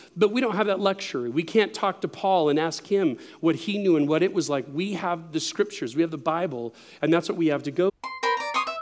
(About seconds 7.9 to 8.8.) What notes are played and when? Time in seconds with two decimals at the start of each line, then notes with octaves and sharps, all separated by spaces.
8.04 C6
8.23 A#4 C5 B5 C6
8.37 D5 A#5
8.54 C#5 C6 D#6
8.67 E5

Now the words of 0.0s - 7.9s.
But we don't have that luxury. We can't talk to Paul and ask him what he knew and what it was like. We have the scriptures, we have the Bible, and that's what we have to go